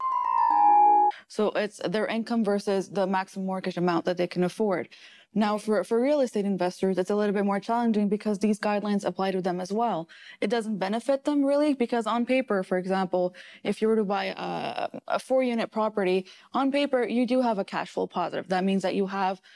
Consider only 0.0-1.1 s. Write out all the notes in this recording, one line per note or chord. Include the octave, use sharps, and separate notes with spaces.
C6
B5
A#5
A5
D#4 G#5
F#4
A4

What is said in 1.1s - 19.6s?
So it's their income versus the maximum mortgage amount that they can afford. Now, for, for real estate investors, it's a little bit more challenging because these guidelines apply to them as well. It doesn't benefit them really because on paper, for example, if you were to buy a, a four unit property, on paper, you do have a cash flow positive. That means that you have